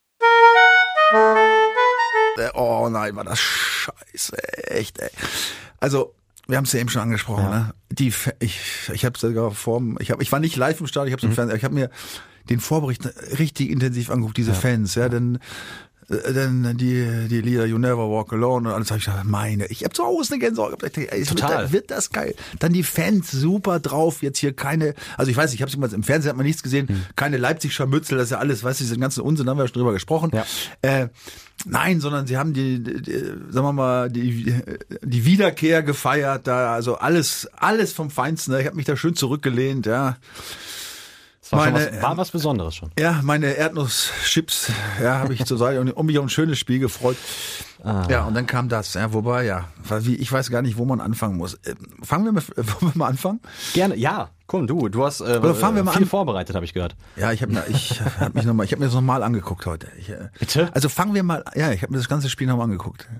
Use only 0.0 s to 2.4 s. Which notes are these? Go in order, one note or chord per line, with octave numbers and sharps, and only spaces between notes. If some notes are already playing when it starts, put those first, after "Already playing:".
A#4
A#4
F#5
D#5
A3
A4
B4
A#5
A4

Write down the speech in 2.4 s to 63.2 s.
Ey. Oh nein, war das scheiße. Echt, ey. Also, wir haben es ja eben schon angesprochen. Ja. Ne? Die, ich ich habe sogar vorm, ich, hab, ich war nicht live im Stadion, ich habe Mhm. im Fernsehen, ich habe mir den Vorbericht richtig intensiv angeguckt, diese Fans, ja, denn dann die, die Lieder You Never Walk Alone und alles habe ich gedacht, meine, ich habe zu Hause eine Gänsehaut gehabt. Total. Wird, wird das geil. Dann die Fans super drauf, jetzt hier keine, also ich weiß, ich habe es im Fernsehen hat man nichts gesehen, Hm. keine Leipzig-Scharmützel, das ist ja alles, weißt du, diesen ganzen Unsinn haben wir ja schon drüber gesprochen. Ja. Äh, nein, sondern sie haben die, die, sagen wir mal, die, die Wiederkehr gefeiert, da, also alles, alles vom Feinsten. Ich habe mich da schön zurückgelehnt, ja. Das war, meine- was, war was Besonderes schon. Ja, meine Erdnusschips, ja, habe ich zur Seite und um mich auf ein schönes Spiel gefreut. Ah. Ja, und dann kam das, ja, wobei, ja, ich weiß gar nicht, wo man anfangen muss. Äh, Fangen wir mal, wollen wir mal anfangen? Gerne, ja, komm, du, du hast äh, Oder fangen wir mal viel an. vorbereitet, habe ich gehört. Ja, ich habe ich hab mich noch mal, ich habe mir das nochmal angeguckt heute. Ich, äh, Bitte? Also fangen wir mal, ja, ich habe mir das ganze Spiel nochmal angeguckt.